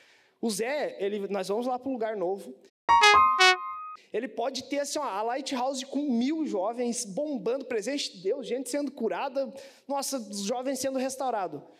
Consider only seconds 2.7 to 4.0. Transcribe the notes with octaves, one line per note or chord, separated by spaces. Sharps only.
A#5 C#6
G#4
C6 D#6
F#4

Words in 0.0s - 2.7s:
O Zé, ele, nós vamos lá para um lugar novo.